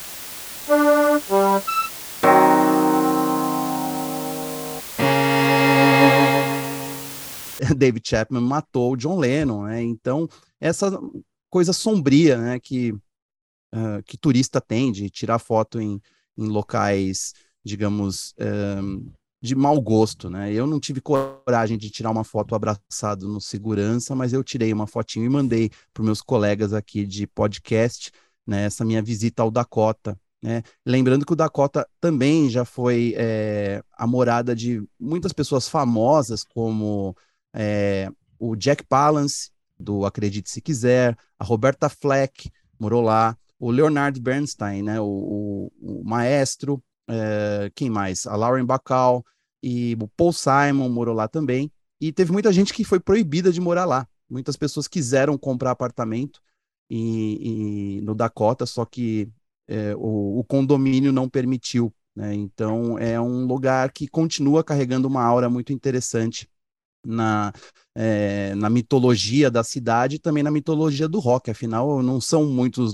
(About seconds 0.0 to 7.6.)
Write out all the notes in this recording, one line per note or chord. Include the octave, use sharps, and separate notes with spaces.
D4
G3
E6
D#3 F#3 C4
C#3 A#3 C#4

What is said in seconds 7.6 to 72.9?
David Chapman matou o John Lennon, né? Então, essa coisa sombria, né, que uh, que turista tem de tirar foto em, em locais, digamos, um, de mau gosto, né? Eu não tive coragem de tirar uma foto abraçado no segurança, mas eu tirei uma fotinho e mandei para meus colegas aqui de podcast, né? Essa minha visita ao Dakota, né? Lembrando que o Dakota também já foi é, a morada de muitas pessoas famosas, como é, o Jack Palance, do Acredite Se Quiser, a Roberta Fleck morou lá, o Leonard Bernstein, né, o, o, o maestro, é, quem mais? A Lauren Bacall e o Paul Simon morou lá também, e teve muita gente que foi proibida de morar lá. Muitas pessoas quiseram comprar apartamento e, e no Dakota, só que é, o, o, condomínio não permitiu. Né? Então é um lugar que continua carregando uma aura muito interessante na, é, na mitologia da cidade e também na mitologia do rock. Afinal, não são muitos